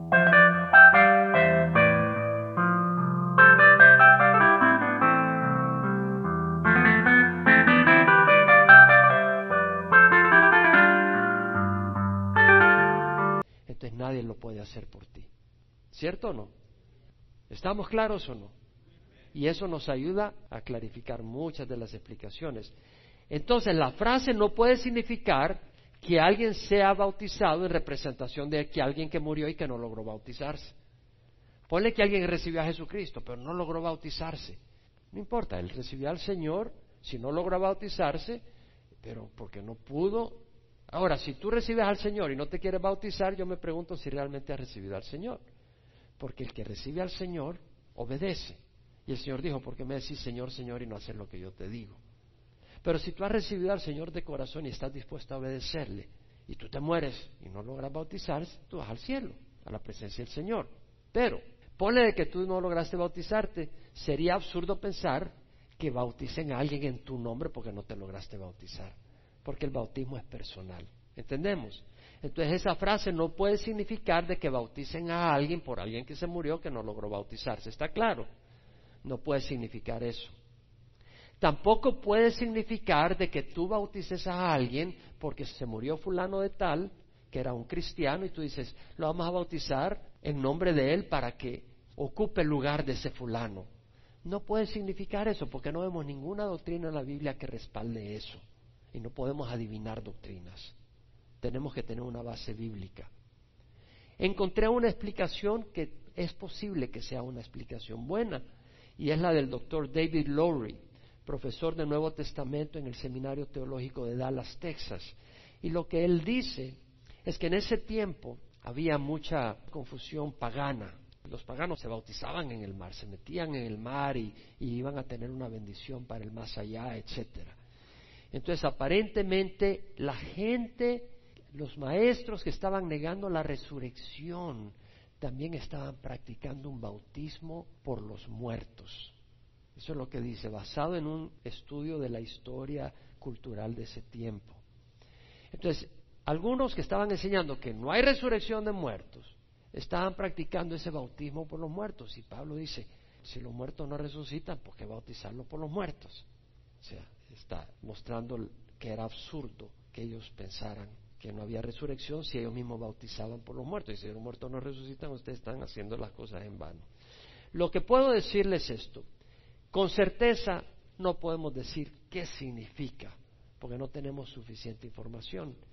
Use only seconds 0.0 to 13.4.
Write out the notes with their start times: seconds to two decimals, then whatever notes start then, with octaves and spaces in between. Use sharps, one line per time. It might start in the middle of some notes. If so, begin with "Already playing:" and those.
Already playing: E2
0.12 F3 C5 E5
0.27 E5
0.33 B4 D5
0.53 F2
0.73 E5 G5
0.93 G3 D5 F5
1.34 E2 C5 E5
1.75 A2 B4 D5
2.16 A2
2.57 F3
2.97 C2
3.38 G3 A4 C5
3.59 B4 D5
3.79 C2 C5 E5
3.99 E5 G5
4.20 G3 D5 F5
4.34 A4
4.40 E4 G4
4.60 A2 C4 E4
4.81 B3 D4
5.01 E3 A3 C4
5.42 C2
5.84 G3
6.24 E2
6.65 F3 A3
6.75 B3
6.85 A3
7.06 F2 B3
7.46 E3 A3 C4
7.67 B3 D4
7.87 D2 C4 E4
8.07 G4 B4
8.27 G3 B4 D5
8.48 D5 F5
8.68 C2 E5 G5
8.89 D5 F5
9.04 D5
9.10 G3 C5 E5
9.50 F2 B4 D5
9.91 F3 A4 C5
10.12 F4 A4
10.25 A4
10.32 F2 E4 G4
10.42 G4
10.52 F4 A4
10.64 E4
10.73 G3 D4 F4
11.14 A2
11.55 G2
11.95 G2
12.36 G3 A4
12.48 G4
12.60 F4 A4
12.77 D2
13.18 G3